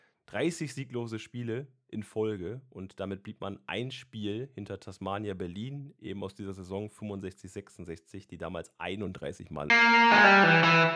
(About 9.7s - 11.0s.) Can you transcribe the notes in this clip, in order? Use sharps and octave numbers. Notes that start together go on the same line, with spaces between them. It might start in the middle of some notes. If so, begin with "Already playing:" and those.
Already playing: A#3
G#3
G3
E3
E3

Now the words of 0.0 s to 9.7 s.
30 sieglose Spiele in Folge und damit blieb man ein Spiel hinter Tasmania Berlin, eben aus dieser Saison 65-66, die damals 31 Mal